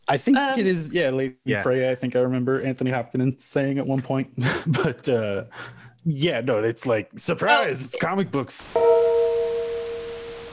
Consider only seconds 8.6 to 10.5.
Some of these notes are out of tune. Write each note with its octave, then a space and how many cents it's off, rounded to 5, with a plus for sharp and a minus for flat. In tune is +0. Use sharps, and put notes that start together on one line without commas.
A#4 +0 E5 -5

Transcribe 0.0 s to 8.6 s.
I think Um, it is, yeah, Lady Yeah. Freya. I think I remember Anthony Hopkins saying at one point, but uh, yeah, no, it's like surprise. Oh, it's comic books.